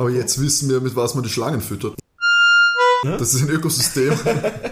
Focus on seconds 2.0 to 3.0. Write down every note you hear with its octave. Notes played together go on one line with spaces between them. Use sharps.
F6
B4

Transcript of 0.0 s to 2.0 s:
Aber jetzt wissen wir, mit was man die Schlangen füttert.